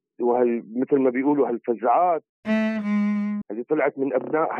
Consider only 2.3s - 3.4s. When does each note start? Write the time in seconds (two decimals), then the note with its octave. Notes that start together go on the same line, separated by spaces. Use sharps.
2.46 A3
2.82 G#3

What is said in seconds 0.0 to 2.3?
وهال مثل ما بيقولوا هالفزعات